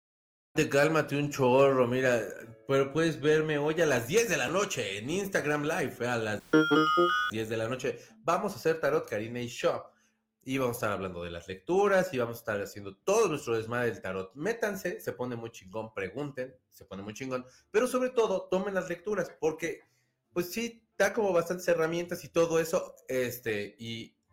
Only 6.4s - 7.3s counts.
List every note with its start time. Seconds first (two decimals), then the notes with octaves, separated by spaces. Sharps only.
6.53 D#3 F6
6.71 D3
6.76 D#3 D#6
6.87 D#6
6.97 F3
7.09 F#6